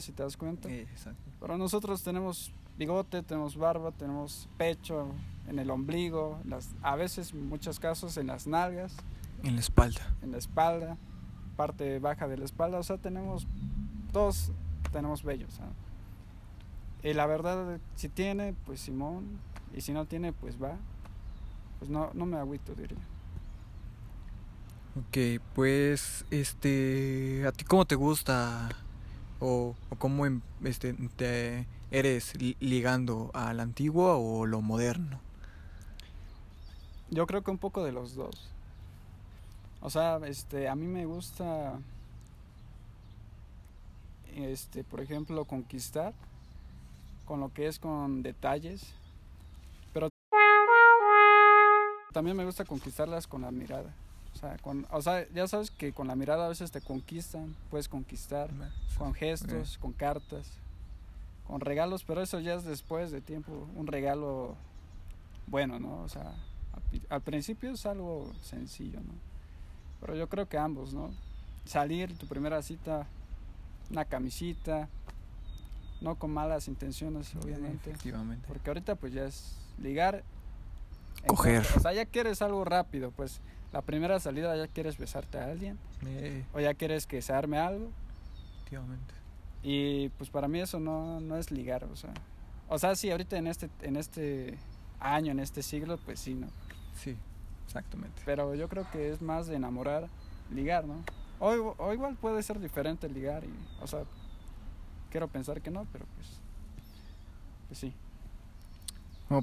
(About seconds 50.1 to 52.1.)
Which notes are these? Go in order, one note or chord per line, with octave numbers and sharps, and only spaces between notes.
G#4
A#4
G#4